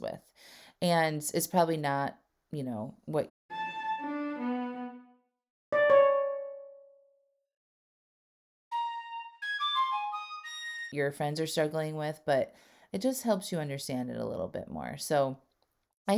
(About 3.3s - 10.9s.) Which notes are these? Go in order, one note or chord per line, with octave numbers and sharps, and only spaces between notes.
A5
D4
B3
D5
C#5
A#5
G#6
D6
C6
G#5
D#6
A#6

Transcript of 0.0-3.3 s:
with. And it's probably not, you know, what